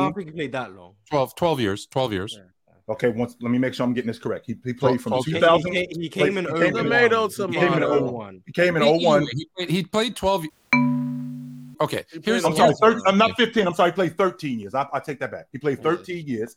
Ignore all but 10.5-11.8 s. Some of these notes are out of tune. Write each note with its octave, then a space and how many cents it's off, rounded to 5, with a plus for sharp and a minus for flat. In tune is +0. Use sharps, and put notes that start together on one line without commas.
D3 -30 B3 +0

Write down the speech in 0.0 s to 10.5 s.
I don't think he played that long. 12, 12 years. 12 years. Okay, once let me make sure I'm getting this correct. He, he played from Twelve- He, 2000. he, he came in He came in 01. He came in 01. He came in 01. He, played, 12.